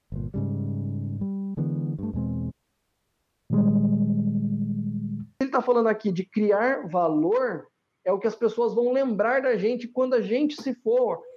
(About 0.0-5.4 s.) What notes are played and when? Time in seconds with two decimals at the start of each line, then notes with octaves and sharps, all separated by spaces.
0.12 G1 A#2
0.34 G#2 C#3 G3
1.21 G3
1.57 D3 E3 G#3 B3
1.99 G2 A3
2.13 E2 B2 G#3 C4
3.50 A#2 D#3 G3 G#3